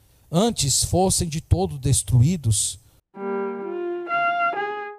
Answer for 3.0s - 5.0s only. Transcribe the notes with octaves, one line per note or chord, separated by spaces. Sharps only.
G3 A#3
F4
F5
G#4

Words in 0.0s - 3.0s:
antes fossem de todo destruídos,